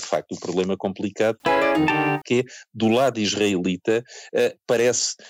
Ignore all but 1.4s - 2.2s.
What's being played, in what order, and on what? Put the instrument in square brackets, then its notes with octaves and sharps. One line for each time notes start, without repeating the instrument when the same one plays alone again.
[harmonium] C#4 [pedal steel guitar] E4 G#4 [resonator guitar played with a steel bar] B4
[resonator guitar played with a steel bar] D5
[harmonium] F2 D#3 [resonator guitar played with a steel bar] D#4
[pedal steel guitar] D3 G4 A5 [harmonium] D#3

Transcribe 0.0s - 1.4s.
de facto o problema complicado,